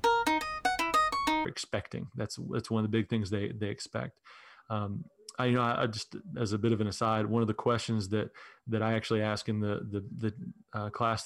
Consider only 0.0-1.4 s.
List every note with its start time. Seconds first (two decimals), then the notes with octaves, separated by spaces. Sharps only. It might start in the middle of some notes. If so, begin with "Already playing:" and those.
0.04 A#4
0.27 D#4
0.41 D#5
0.65 F#5
0.79 E4
0.94 D#5
1.12 C#6
1.27 D#4